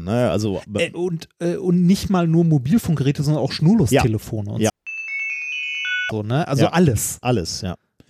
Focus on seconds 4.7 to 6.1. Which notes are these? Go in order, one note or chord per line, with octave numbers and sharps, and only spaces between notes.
E7
E7
C#7
E7
D#7
E7
F#7
F#7
E7
F#6